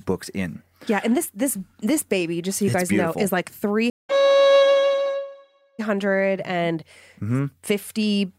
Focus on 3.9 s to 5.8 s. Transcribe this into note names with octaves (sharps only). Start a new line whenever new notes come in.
C#5